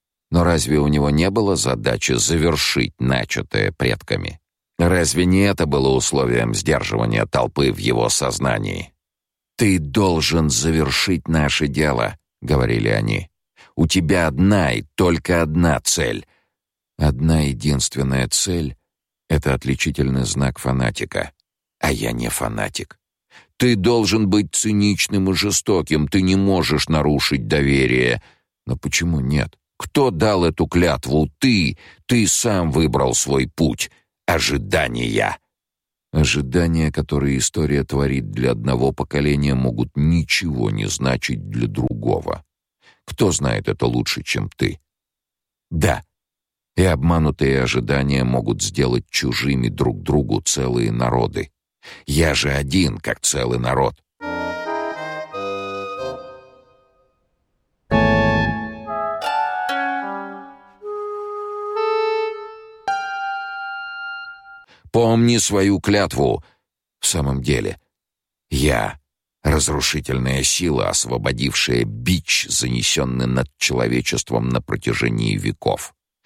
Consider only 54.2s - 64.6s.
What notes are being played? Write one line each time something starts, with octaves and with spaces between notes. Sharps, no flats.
F2 D4 A#4
D#5
E4 G#4 G5 A#5
D#3 C5
G2 B4 D#6
D#2 C3 C5
G#1 E2 A3 C#5 G#5 A5
G#4 E5
D5 F5 F#5 G#5 A5
C#4
G3
G#4
A4
G5 F6